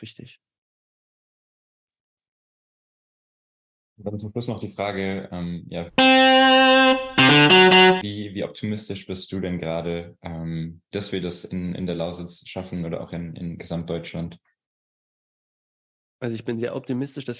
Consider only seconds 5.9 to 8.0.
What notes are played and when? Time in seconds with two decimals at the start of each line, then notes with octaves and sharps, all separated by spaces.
5.99 C4
7.19 C3
7.29 D3
7.50 F#3
7.72 F#3